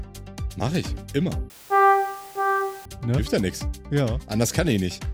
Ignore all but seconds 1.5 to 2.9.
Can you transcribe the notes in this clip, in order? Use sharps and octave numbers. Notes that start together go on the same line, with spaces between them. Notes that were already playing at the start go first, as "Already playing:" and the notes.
G4
G4